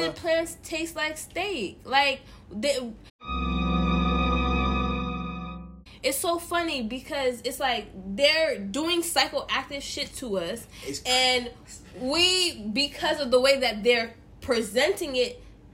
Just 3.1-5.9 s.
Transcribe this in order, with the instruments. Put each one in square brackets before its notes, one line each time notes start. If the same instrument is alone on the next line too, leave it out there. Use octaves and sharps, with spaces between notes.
[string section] C2 F3 B3 D6 D#6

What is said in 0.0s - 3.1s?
did plants taste like steak? Like, they,